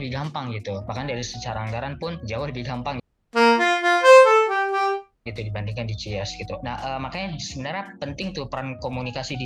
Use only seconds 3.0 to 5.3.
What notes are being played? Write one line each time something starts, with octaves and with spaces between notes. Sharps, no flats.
A#3
F4
F4
C5
A4
G4
G4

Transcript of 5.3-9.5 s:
gitu dibandingkan di CS gitu. Nah uh, makanya sebenarnya penting tuh peran komunikasi di